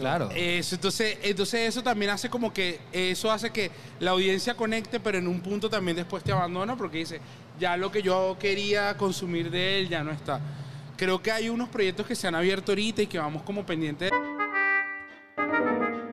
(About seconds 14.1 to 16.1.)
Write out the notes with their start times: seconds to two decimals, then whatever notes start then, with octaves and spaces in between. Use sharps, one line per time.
14.11 D4 B4
14.39 G#4
14.53 G4
15.38 D4 G#4
15.48 D#4 A#4
15.60 B3
15.66 A4
15.70 A#3
15.80 A#3 G#4